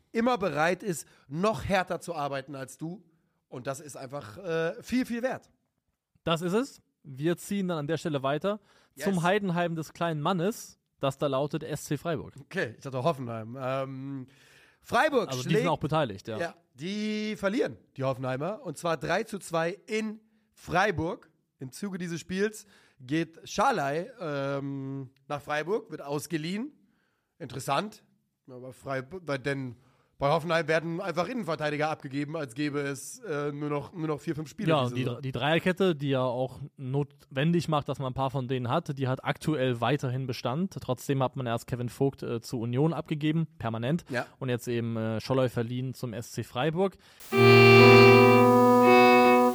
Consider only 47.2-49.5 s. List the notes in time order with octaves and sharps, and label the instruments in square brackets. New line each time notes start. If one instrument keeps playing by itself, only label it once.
[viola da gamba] A#2 G4
[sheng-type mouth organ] B3
[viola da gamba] F#4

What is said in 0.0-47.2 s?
immer bereit ist, noch härter zu arbeiten als du. Und das ist einfach äh, viel, viel wert. Das ist es. Wir ziehen dann an der Stelle weiter Yes. zum Heidenheim des kleinen Mannes, das da lautet SC Freiburg. Okay, ich hatte Hoffenheim. Ähm, Freiburg Also die schlägt sind auch beteiligt, ja. Ja, die verlieren, die Hoffenheimer. Und zwar 3 zu 2 in Freiburg. Im Zuge dieses Spiels geht Schalay ähm, nach Freiburg, wird ausgeliehen. Interessant. Aber Freiburg, weil denn bei Hoffenheim werden einfach Innenverteidiger abgegeben, als gäbe es äh, nur, noch, nur noch vier, fünf Spiele. Ja, die, die Dreierkette, die ja auch notwendig macht, dass man ein paar von denen hat, die hat aktuell weiterhin Bestand. Trotzdem hat man erst Kevin Vogt äh, zu Union abgegeben, permanent. Ja. Und jetzt eben äh, Scholloy verliehen zum SC Freiburg,